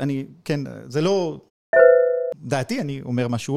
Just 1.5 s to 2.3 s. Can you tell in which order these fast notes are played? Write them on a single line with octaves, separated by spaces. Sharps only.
E5 C5 B4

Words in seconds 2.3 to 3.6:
דעתי, אני אומר מה שהוא